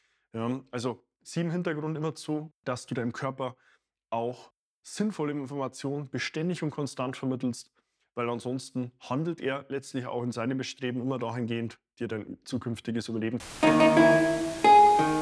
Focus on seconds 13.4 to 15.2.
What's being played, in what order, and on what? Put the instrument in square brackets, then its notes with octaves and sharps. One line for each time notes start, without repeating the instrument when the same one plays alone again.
[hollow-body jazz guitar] D#2 D#3 D#4
D#4
E4
G#4
D#3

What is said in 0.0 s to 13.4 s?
Ja, also sieh im Hintergrund immer zu, dass du deinem Körper auch sinnvolle Informationen beständig und konstant vermittelst, weil ansonsten handelt er letztlich auch in seinem Bestreben immer dahingehend, dir dein zukünftiges Überleben